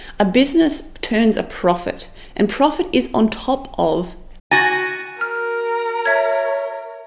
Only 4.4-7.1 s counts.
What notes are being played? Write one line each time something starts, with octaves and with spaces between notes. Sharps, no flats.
F#4 G#5 A6 A#6
A#4 F6
C#5 E5 G#6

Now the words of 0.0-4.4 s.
A business turns a profit, and profit is on top of